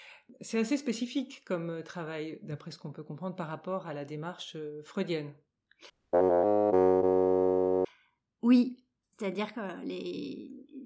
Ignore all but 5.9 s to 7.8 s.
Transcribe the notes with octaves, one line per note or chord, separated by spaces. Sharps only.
F2
F#2
F2
G#2
F#2
F#2